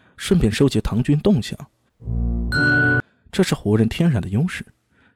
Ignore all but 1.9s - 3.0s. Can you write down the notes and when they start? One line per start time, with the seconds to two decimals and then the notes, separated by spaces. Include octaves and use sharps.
2.03 A#1
2.52 F#2 B2 D3 F6 F#6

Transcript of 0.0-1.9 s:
顺便收集唐军动向，